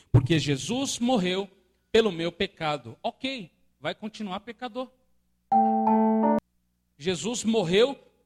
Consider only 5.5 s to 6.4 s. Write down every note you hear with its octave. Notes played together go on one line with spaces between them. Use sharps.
A3 G5
A3 A5
D4 A#5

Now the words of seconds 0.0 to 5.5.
Porque Jesus morreu pelo meu pecado. Ok, vai continuar pecador.